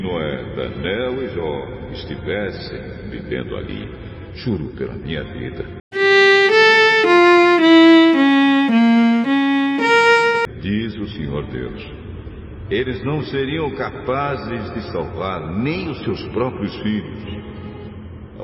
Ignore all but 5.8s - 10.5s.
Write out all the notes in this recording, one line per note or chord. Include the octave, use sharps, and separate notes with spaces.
G4
A4
F4
E4
C#4
A#3
C#4
A#4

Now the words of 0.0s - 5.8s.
Noé, Daniel e Jó estivessem vivendo ali, juro pela minha vida,